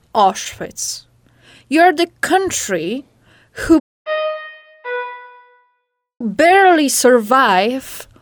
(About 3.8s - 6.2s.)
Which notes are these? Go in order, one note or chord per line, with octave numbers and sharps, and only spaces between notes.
D#5
B4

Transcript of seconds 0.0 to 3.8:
Auschwitz. You're the country who